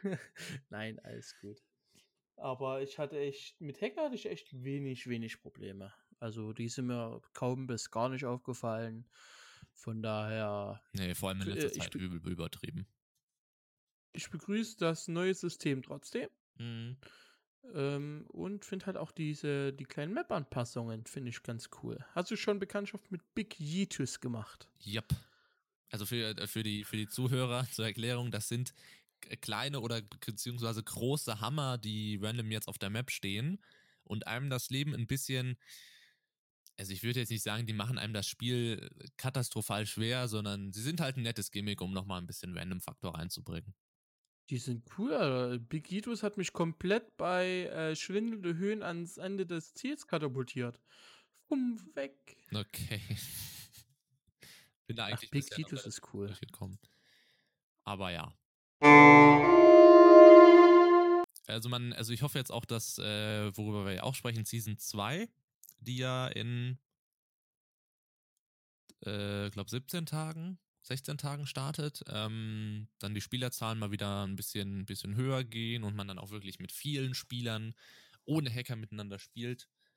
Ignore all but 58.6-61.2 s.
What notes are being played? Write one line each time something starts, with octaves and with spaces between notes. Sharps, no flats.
B1 D3
E4 F4 G#4 D#5